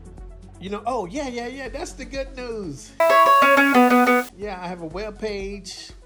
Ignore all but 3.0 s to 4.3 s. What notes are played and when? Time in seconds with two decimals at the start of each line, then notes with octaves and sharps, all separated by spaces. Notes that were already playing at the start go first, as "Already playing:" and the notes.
Already playing: E4
3.10 C#5
3.26 C#5
3.42 C#4
3.57 C#4
3.74 B3
3.90 B3
4.07 B3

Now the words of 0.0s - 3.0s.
you know, oh yeah, yeah, yeah. That's the good news.